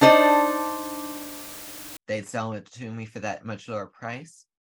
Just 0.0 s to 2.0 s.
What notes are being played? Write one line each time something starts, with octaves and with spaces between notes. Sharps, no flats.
D4 D#4 C5 D5